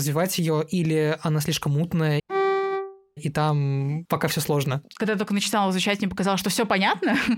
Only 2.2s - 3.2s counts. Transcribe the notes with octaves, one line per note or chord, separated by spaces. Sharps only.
G4